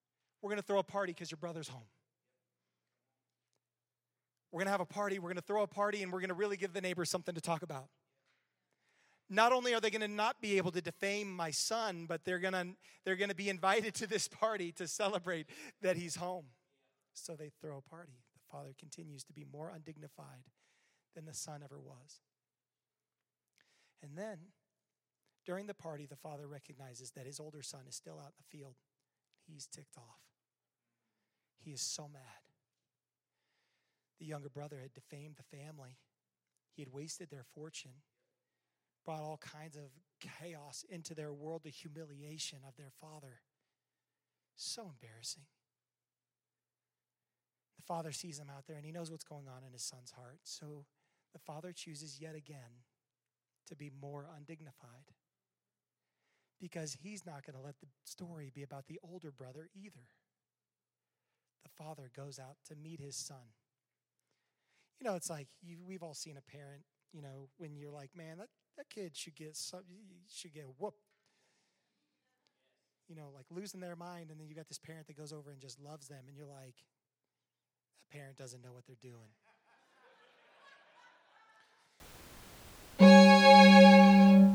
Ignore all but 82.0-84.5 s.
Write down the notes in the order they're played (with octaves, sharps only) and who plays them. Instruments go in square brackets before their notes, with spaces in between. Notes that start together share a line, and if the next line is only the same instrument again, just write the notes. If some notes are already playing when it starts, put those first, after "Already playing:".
[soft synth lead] G3 [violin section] C#5 G#5